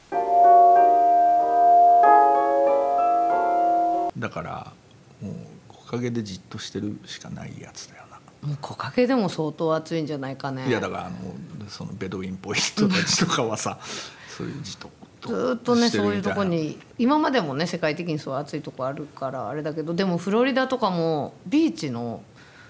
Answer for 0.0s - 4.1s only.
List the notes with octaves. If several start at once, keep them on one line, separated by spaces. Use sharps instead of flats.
F#3 A#3 D4 F4 G4
F#4
A#3 D#4 G4
G3 A#3 D#4
A3 C#4 E4 G#4
C#5
A#3 C#4 E4 D5
E5
F#3 A3 C4 E4 F5
F#3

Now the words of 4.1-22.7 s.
だからもう木陰でじっとしてるしかないやつだよな、もう木陰でも相当暑いんじゃないかね。いやだからあのそのベドウィンっぽい人たちとかはさそういうじっとずーっとねそういうとこに今までもね世界的にそう暑いとこあるからあれだけどでもフロリダとかもビーチの